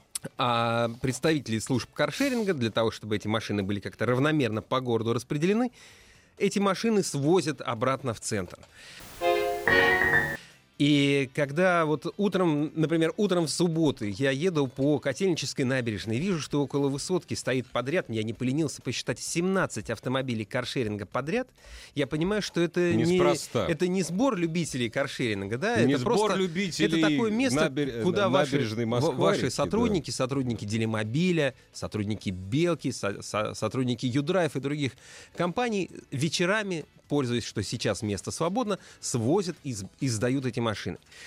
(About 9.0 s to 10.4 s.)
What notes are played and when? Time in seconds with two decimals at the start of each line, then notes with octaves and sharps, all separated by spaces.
9.21 F4 G#4 C5
9.67 C#4 F#4 A#4 A#6
9.79 A#6
9.91 B6
10.01 A#6
10.13 A6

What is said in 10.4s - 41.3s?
И когда вот утром, например, утром в субботу я еду по Котельнической набережной, вижу, что около высотки стоит подряд, я не поленился посчитать 17 автомобилей каршеринга подряд, я понимаю, что это не, Неспроста. это не сбор любителей каршеринга, да, Не это сбор просто любителей это такое место, набер- куда ваши, набережной Москва ва- ваши реки, сотрудники, сотрудники Делимобиля, сотрудники Белки, со- со- сотрудники Юдрайв и других компаний вечерами, пользуясь, что сейчас место свободно, свозят и, и сдают эти машины.